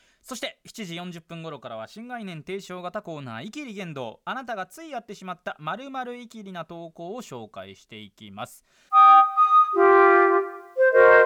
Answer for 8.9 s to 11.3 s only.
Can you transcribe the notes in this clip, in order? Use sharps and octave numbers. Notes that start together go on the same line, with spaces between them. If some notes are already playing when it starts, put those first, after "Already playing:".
G5 D#6
D#6
F4 G4
C5
F#4 A#4 C5 D#5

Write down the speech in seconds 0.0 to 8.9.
そして7時40分頃からは新概念提唱型コーナー「イキリ言動」あなたがついやってしまった〇〇イキリな投稿を紹介していきます。